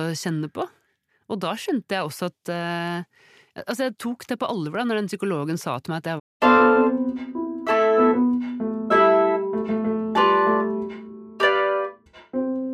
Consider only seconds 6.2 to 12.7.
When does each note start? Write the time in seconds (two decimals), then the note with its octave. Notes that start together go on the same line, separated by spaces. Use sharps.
6.42 B3 D4 A4 C5 F5
6.58 B3
6.73 C4
7.35 E4
7.67 A3 E4 A4 E5
7.98 B3
8.13 B3
8.60 A3
8.90 G3 E4 A4 E5
9.53 A3
9.69 A3
9.84 A3
10.15 G3 F4 B4 D5 A5
10.47 A3
11.40 G4 B4 D5 F5
12.33 C4